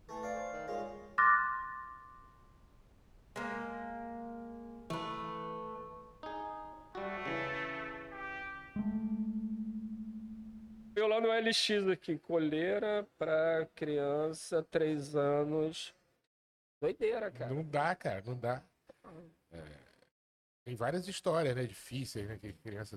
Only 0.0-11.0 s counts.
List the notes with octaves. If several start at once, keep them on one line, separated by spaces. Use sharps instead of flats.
E3 A3
D5 F5
C5
D#3
G#3 F4 C#5
C6 D6 F6 F#6 A6 A#6
G#3 A#3
E3 A3 B4
D#4 G#4
G3 A3 F#4
C#3 E3
G4
G#3 A3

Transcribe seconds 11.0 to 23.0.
eu lá no LX aqui. Coleira pra criança, três anos. Doideira, cara. Não dá, cara, não dá. É, Tem várias histórias, né, difíceis, né, que criança